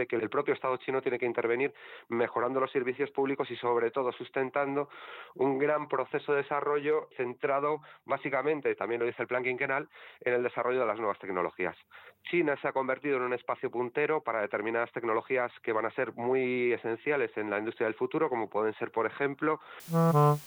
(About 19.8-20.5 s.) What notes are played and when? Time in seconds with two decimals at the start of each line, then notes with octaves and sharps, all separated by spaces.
19.90 E3
20.12 D3